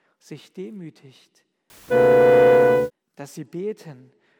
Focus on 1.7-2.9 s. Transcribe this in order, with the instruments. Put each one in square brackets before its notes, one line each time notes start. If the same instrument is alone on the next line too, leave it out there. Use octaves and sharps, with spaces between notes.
[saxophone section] D2 C3 A#3 B4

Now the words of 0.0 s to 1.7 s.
sich demütigt,